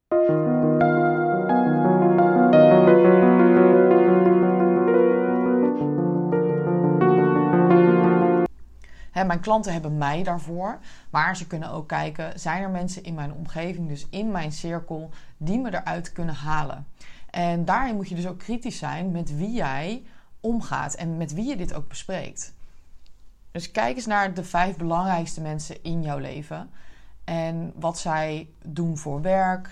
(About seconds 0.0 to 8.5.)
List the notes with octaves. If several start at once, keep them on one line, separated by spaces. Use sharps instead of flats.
F4 D#5
D#3
B3
D#3
D#3 F5
F4
F4
F#3
B3 G#5
D#3
F#3
F4
F4 F5
B3
D#3 D#5
F#3
F4 B4
F#3
B3
F4
F#3
F#3
F4
F#3
F4
F#3
F4
F#3
A#4
F4 B4
F4
B3
B3
D4
D3
F3
D4
D4 A#4
D3
F3
D3
A#3 F#4
D3
D4
F3
F3 F4
A#3
F3
F3